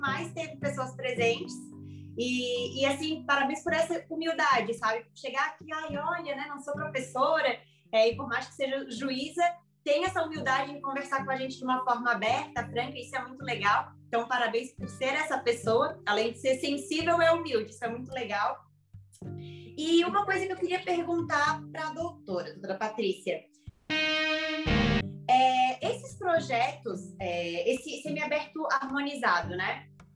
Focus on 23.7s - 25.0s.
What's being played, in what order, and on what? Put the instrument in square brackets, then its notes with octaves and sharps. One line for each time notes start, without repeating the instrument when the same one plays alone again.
[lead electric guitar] D#4
[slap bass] D1 G#3 [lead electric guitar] D#3 A#3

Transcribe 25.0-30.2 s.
é, esses projetos, é, esse semiaberto harmonizado, né?